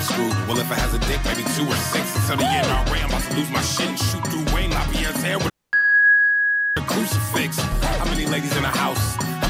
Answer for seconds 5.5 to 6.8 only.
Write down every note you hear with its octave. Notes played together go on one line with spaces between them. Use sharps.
G#6